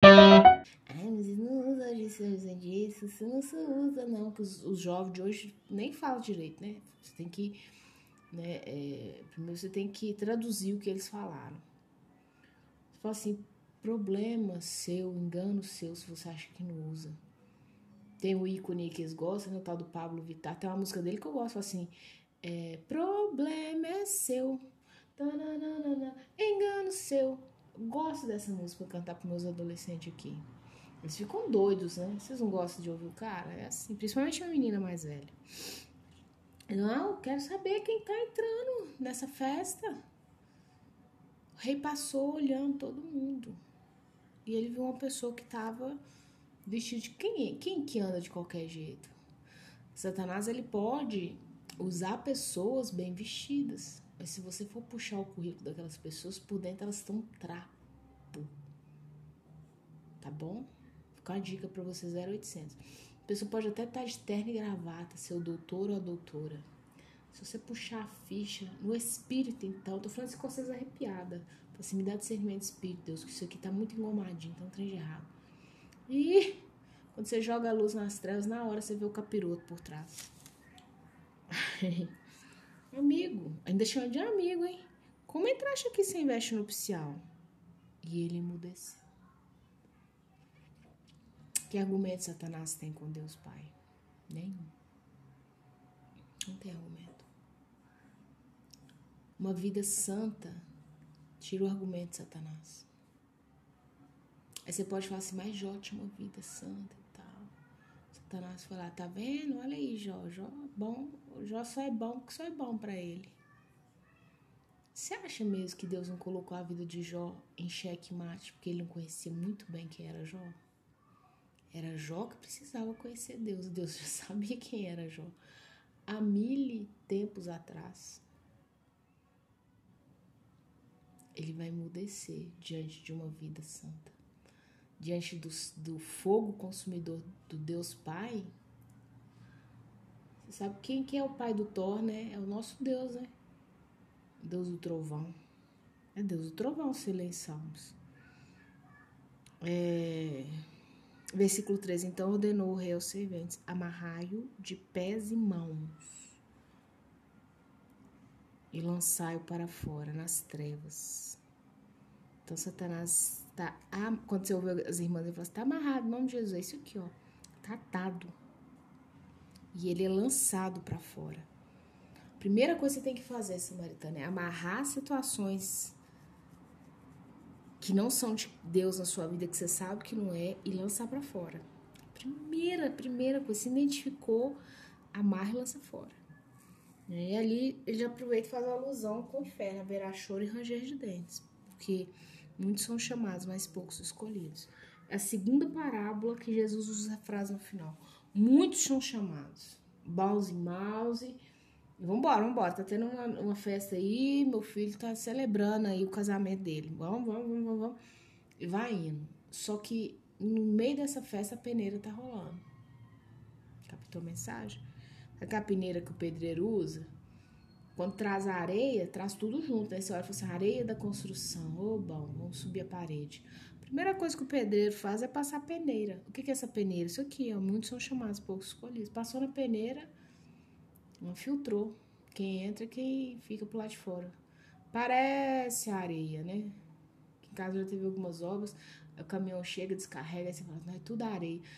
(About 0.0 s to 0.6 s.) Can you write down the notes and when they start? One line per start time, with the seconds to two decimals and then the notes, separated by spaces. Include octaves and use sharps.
0.03 G3 D5
0.17 D#5
0.31 E5
0.45 F#5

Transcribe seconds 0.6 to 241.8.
Ai, mas não usa isso, usa disso, você não se usa, não. Porque os, os jovens de hoje nem falam direito, né? Você tem que. Né, é, primeiro você tem que traduzir o que eles falaram. Fala assim, problema seu, engano seu, se você acha que não usa. Tem o ícone que eles gostam, né, o tal do Pablo Vittar. Tem uma música dele que eu gosto, assim, é, problema é seu, engano seu. Eu gosto dessa música cantar pros meus adolescentes aqui. Eles ficam doidos, né? Vocês não gostam de ouvir o cara? É assim, principalmente a menina mais velha. Não, quero saber quem tá entrando nessa festa. O rei passou olhando todo mundo. E ele viu uma pessoa que estava vestida de quem, quem que anda de qualquer jeito. Satanás ele pode usar pessoas bem vestidas, mas se você for puxar o currículo daquelas pessoas, por dentro elas estão trapo. Tá bom? Fica uma dica para vocês 0800. A pessoa pode até estar tá de terno e gravata, ser o doutor ou a doutora se você puxar a ficha no espírito, então, tô falando isso com vocês arrepiada. Pra assim, me dar discernimento de espírito, Deus, que isso aqui tá muito engomadinho, então trem de errado. E quando você joga a luz nas trevas, na hora você vê o capiroto por trás. amigo, ainda chama de amigo, hein? Como entraste aqui sem veste nupcial? E ele emudeceu. Que argumento Satanás tem com Deus Pai? Nenhum. Não tem argumento. Uma vida santa tira o argumento de Satanás. Aí você pode falar assim, mas Jó tinha uma vida santa. Satanás foi lá, tá vendo? Olha aí, Jó. Jó é bom. Jó só é bom porque só é bom para ele. Você acha mesmo que Deus não colocou a vida de Jó em xeque mate porque ele não conhecia muito bem quem era Jó? Era Jó que precisava conhecer Deus. Deus já sabia quem era Jó. Há mil tempos atrás, ele vai emudecer diante de uma vida santa. Diante do, do fogo consumidor do Deus Pai. Você sabe quem que é o pai do Thor, né? É o nosso Deus, né? Deus do trovão. É Deus do trovão, se lê em Salmos. É... Versículo 13. Então ordenou o rei aos serventes: amarrai-o de pés e mãos e lançai-o para fora, nas trevas. Então, Satanás está. Quando você ouve as irmãs, ele fala: está amarrado, em nome de Jesus. É isso aqui, ó. Está atado. E ele é lançado para fora. Primeira coisa que você tem que fazer, Samaritana, é amarrar situações que não são de Deus na sua vida, que você sabe que não é, e lançar para fora. Primeira, primeira coisa, se identificou, amarra e lança fora. E ali ele aproveita e faz uma alusão com o inferno, haverá choro e ranger de dentes, porque muitos são chamados, mas poucos escolhidos. É a segunda parábola que Jesus usa a frase no final. Muitos são chamados, baus e mouse. Vambora, vambora, tá tendo uma, uma festa aí, meu filho tá celebrando aí o casamento dele. Vamos, vamos, vamos, vamos. E vai indo. Só que no meio dessa festa a peneira tá rolando. Captou a mensagem? a capineira que o pedreiro usa, quando traz a areia, traz tudo junto. Aí você olha e fala assim, areia da construção. Ô, oh, bom, vamos subir a parede. Primeira coisa que o pedreiro faz é passar a peneira. O que, é essa peneira? Isso aqui, ó, muitos são chamados, poucos escolhidos. Passou na peneira, não filtrou. Quem entra, quem fica pro lado de fora. Parece areia, né? Em casa já teve algumas obras. o caminhão chega, descarrega, você fala, não é tudo areia.